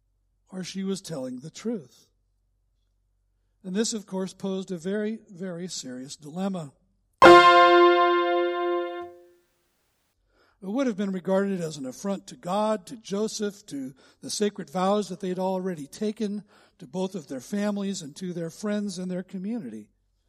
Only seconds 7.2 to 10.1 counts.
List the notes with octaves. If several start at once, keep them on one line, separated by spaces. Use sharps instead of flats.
F4 C5 C6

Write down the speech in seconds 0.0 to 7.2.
or she was telling the truth. And this, of course, posed a very, very serious dilemma.